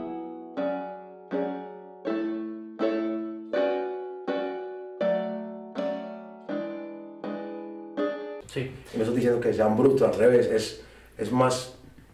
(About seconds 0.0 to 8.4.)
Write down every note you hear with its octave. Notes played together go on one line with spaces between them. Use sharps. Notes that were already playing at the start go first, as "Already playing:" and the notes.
Already playing: F#3 B3 E4 G#4
F#3 C#4 G#4 D5
F#3 C#4 G#4 D5
A3 E4 A4 C#5
A3 E4 A4 C#5
C#4 F#4 B4 D5
C#4 F#4 B4 D5
F#3 A3 D5
F#3 A3 C#4 G#4 D5
E3 G#3 D4
E3 G#3 D4
D4 G#4 D5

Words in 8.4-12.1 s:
Sí. Y no estoy diciendo que sean brutos, al revés, es, es más,